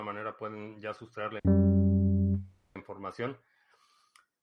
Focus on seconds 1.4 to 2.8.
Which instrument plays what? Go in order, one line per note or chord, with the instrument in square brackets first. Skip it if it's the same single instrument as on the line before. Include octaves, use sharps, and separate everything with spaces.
[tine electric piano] F#2 G3